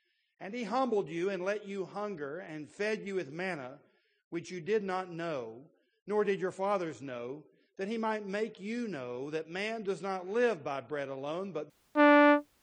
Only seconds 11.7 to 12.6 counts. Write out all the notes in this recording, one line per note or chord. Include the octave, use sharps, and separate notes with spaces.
D4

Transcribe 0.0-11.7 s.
And he humbled you and let you hunger and fed you with manna which you did not know, nor did your fathers know, that he might make you know that man does not live by bread alone, but